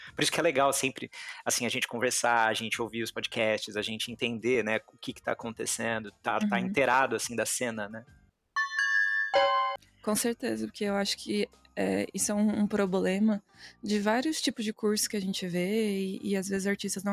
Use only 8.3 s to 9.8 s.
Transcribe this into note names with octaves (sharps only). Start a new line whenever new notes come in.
C#6 A6
G#6
C#5 G5 C6